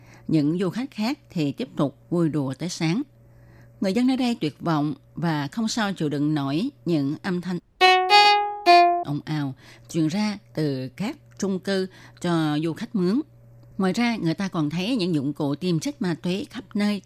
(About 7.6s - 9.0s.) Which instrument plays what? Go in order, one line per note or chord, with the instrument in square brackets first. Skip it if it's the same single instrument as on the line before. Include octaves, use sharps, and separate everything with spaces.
[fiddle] F#4
G#4
F4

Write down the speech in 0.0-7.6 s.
Những du khách khác thì tiếp tục vui đùa tới sáng. Người dân nơi đây tuyệt vọng và không sao chịu đựng nổi những âm thanh